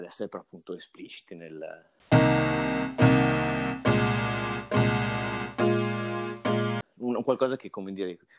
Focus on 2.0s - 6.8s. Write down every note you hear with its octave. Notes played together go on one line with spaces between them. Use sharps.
C2 C3 D#3 A#3 D#4
C2 C3 D#3 A#3 D#4
C2 A#2 G#3
C2 A#2 G#3
A#2 G#3 F4
A#2 G#3 F4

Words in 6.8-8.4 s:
Un, qualcosa che, come dire,